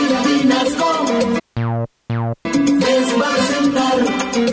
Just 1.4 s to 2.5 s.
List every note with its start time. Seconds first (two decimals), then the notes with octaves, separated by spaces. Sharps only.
1.57 A#2
2.10 A#2